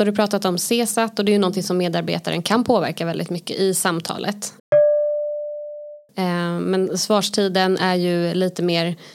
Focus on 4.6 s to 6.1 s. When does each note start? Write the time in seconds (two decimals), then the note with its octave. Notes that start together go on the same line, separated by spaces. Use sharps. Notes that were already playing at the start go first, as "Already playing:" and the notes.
4.72 D5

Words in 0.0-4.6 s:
Då har du pratat om CSAT och det är ju någonting som medarbetaren kan påverka väldigt mycket i samtalet.